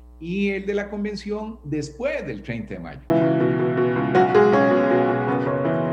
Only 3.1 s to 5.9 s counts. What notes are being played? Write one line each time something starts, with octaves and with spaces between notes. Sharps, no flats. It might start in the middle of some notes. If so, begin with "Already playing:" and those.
Already playing: C#2 B2 E3 E4
C#2
B2
B2
B2
C#2
B1 F#3 F#4
F#4
B1 G#3 G#4
B1 C#4 C#5
B2
B2
B2
F#1 B3
F#1 C#4
E3 E4